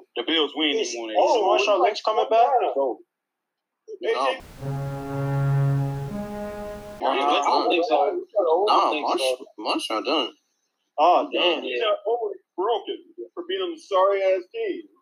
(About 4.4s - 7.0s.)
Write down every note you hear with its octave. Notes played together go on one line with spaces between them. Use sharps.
C#3
G#3